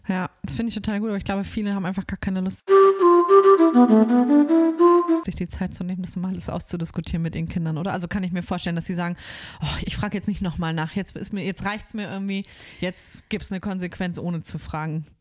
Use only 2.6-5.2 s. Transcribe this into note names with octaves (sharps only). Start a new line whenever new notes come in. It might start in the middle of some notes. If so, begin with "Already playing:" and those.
G4
G4
F4
G4
G4
E4
B3
A3
B3
D4
E4
F4
E4